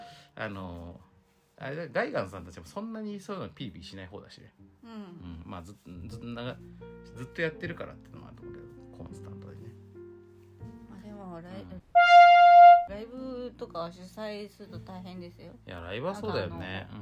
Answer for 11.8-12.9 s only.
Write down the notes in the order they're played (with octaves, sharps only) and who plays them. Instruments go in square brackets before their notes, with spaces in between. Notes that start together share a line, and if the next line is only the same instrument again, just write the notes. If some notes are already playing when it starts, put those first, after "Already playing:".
[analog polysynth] F5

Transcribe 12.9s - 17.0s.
ライブとか主催すると大変ですよ。いやライブはそうだよね。